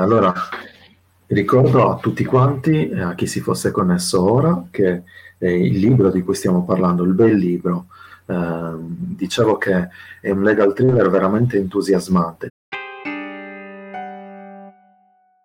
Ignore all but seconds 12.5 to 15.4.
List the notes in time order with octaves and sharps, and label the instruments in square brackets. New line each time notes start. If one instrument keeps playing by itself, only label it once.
[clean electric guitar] G4 G#4 C5
[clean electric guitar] G3 G#4 [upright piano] D4 C#7 E7
[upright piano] F#5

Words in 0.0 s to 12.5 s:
Allora, ricordo a tutti quanti, a chi si fosse connesso ora, che eh, il libro di cui stiamo parlando, il bel libro, eh, dicevo che è un legal thriller veramente entusiasmante.